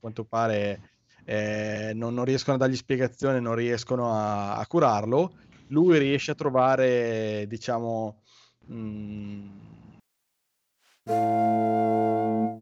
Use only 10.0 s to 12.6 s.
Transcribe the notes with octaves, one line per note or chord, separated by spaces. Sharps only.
A2 A3 F5